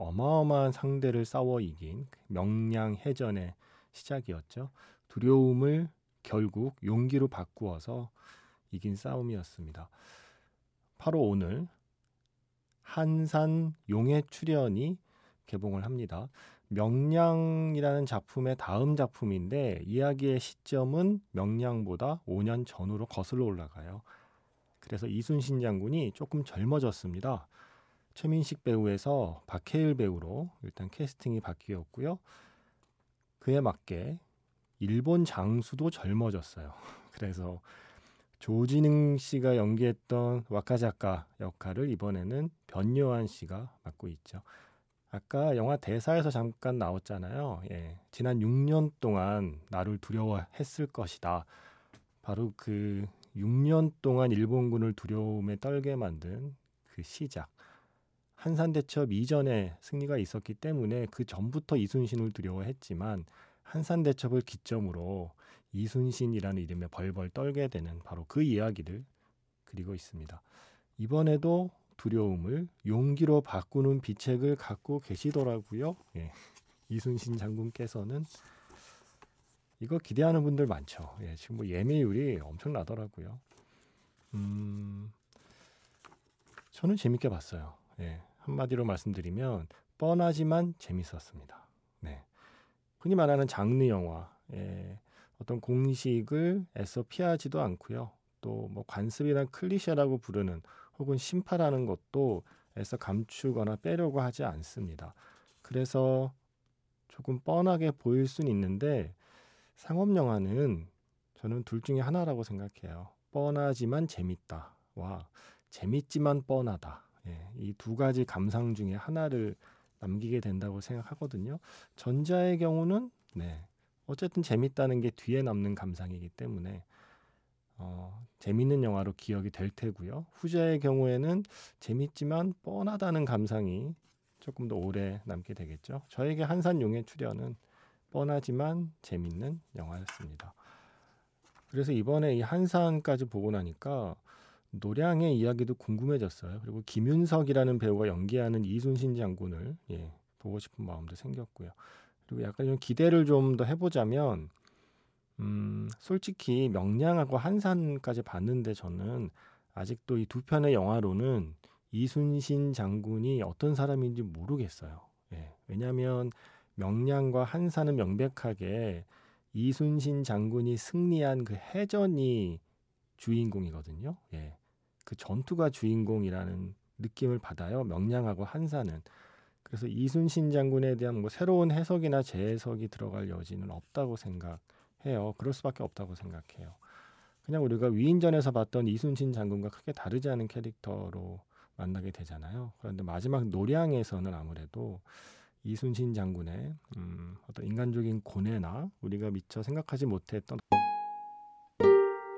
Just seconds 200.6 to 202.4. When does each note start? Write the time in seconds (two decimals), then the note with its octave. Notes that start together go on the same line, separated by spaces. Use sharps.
200.72 G#5
201.80 G4 A#4